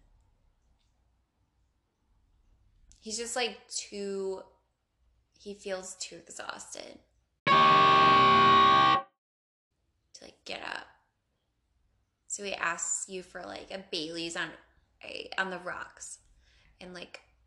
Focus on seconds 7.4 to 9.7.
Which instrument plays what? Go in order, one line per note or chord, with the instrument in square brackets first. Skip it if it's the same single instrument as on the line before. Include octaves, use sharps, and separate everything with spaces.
[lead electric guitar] G4 C#5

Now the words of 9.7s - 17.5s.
to like get up. So he asks you for like a Bailey's on eh, on the rocks, and like